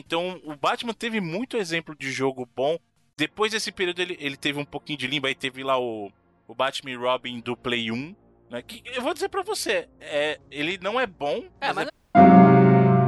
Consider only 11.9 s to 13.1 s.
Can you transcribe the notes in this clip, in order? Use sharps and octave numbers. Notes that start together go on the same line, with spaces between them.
G#2 C3 F#3 F5